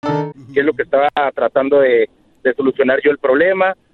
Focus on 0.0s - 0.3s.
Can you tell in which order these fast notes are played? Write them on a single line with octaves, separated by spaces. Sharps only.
D4 A4 D#3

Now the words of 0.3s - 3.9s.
que es lo que estaba tratando de, de solucionar yo el problema.